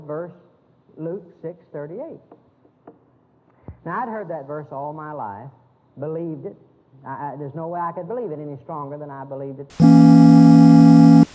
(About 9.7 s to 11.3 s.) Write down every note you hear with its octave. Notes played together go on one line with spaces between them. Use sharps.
E3 A#3 C#4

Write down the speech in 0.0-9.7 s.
verse Luke 6:38. Now I'd heard that verse all my life, believed it. I, I, there's no way I could believe it any stronger than I believed it